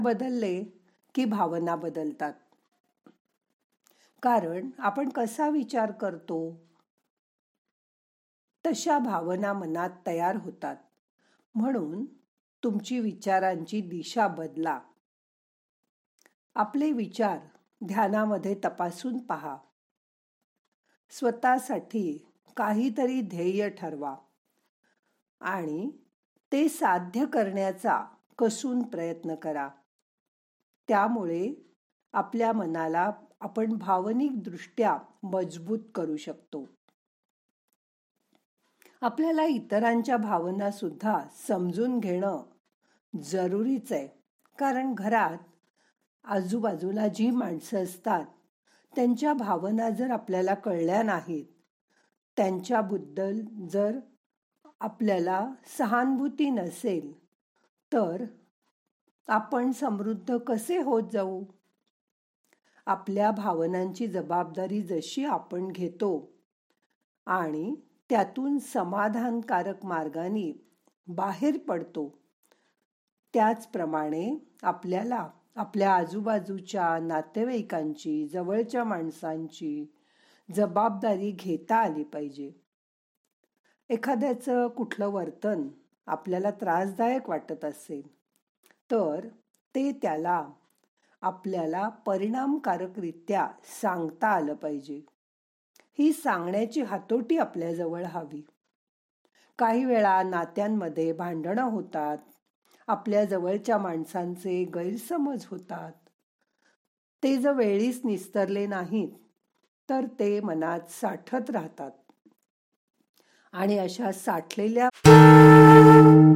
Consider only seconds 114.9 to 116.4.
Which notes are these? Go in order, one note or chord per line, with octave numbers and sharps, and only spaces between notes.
D#3 A4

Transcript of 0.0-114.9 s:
बदलले की भावना बदलतात. कारण आपण कसा विचार करतो? तशा भावना मनात तयार होतात. म्हणून तुमची विचारांची दिशा बदला. आपले विचार ध्यानामध्ये तपासून पहा. स्वतःसाठी काहीतरी ध्येय ठरवा आणि ते साध्य करण्याचा कसून प्रयत्न करा. त्यामुळे आपल्या मनाला आपण भावनिक दृष्ट्या मजबूत करू शकतो. आपल्याला इतरांच्या भावना सुद्धा समजून घेणं जरुरीच आहे. कारण घरात आजूबाजूला जी माणसं असतात त्यांच्या भावना जर आपल्याला कळल्या नाहीत त्यांच्याबद्दल जर आपल्याला सहानुभूती नसेल तर आपण समृद्ध कसे होत जाऊ? आपल्या भावनांची जबाबदारी जशी आपण घेतो आणि त्यातून समाधानकारक मार्गाने बाहेर पडतो त्याचप्रमाणे आपल्याला आपल्या आजूबाजूच्या नातेवाईकांची जवळच्या माणसांची जबाबदारी घेता आली पाहिजे. एखाद्याचं कुठलं वर्तन आपल्याला त्रासदायक वाटत असेल तर ते त्याला आपल्याला परिणामकारकरित्या सांगता आलं पाहिजे. ही सांगण्याची हातोटी आपल्याजवळ हवी. काही वेळा नात्यांमध्ये भांडणं होतात आपल्या जवळच्या माणसांचे गैरसमज होतात. ते जर वेळीच निस्तरले नाहीत तर ते मनात साठत राहतात. आणि अशा साठलेल्या